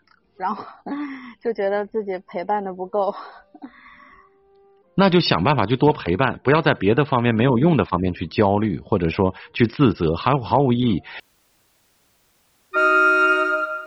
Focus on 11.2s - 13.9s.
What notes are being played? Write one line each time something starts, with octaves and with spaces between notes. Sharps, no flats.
D#4 F#4 D#6 F6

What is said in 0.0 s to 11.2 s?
然后就觉得自己陪伴的不够。那就想办法去多陪伴，不要在别的方面没有用的方面去焦虑，或者说去自责，毫毫无意义。